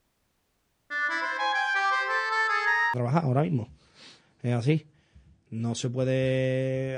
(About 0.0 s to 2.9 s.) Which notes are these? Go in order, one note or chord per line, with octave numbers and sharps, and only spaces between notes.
D4
E4
C5
G#5
G5
G4
C5
A4
A4
G#4
A#5